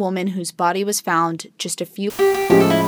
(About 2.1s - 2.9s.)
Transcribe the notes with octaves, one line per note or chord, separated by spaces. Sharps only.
G4
G4
A2 F3 G#3 C#4 G4
A4
E4